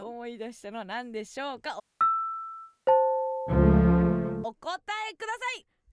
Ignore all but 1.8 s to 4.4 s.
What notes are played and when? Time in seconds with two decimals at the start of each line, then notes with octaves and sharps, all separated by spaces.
2.01 E6
2.87 C5 A5
3.49 C#2 F3 A3